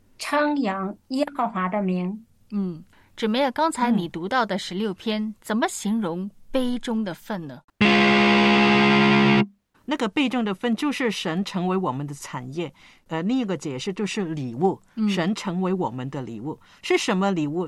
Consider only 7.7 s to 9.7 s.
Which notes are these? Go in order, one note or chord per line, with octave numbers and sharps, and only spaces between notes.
G#3 F4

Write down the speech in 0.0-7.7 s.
称扬耶和华的名。嗯，姊妹啊，刚才你读到的十六篇，怎么形容杯中的份呢？